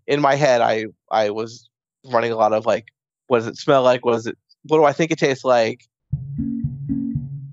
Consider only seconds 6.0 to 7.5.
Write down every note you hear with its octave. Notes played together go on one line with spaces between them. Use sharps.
C#3
A#3 C#4
C#3
A#3 C#4
C#3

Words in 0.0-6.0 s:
In my head, I I was running a lot of like, what does it smell like? What does it? What do I think it tastes like?